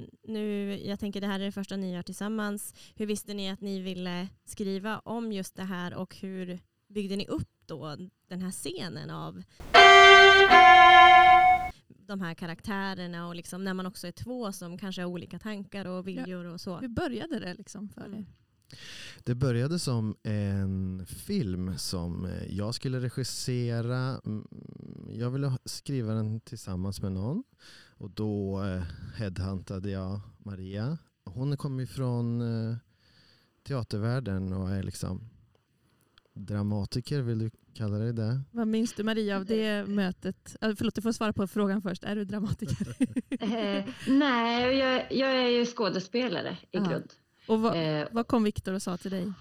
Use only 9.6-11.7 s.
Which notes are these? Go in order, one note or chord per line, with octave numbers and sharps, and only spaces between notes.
G4 F5
F4 F#5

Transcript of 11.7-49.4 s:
de här karaktärerna och liksom när man också är två som kanske har olika tankar och viljor och så. Hur började det liksom för er? Det började som en film som eh, jag skulle regissera. Mm, jag ville skriva den tillsammans med någon. Och då eh, headhuntade jag Maria. Hon kommer från eh, teatervärlden och är liksom dramatiker, vill du kalla dig det? Vad minns du Maria av det mötet? Förlåt, du får svara på frågan först. Är du dramatiker? eh, nej, jag, jag, är ju skådespelare i Aha. grund. Och vad, eh, vad kom Viktor och sa till dig?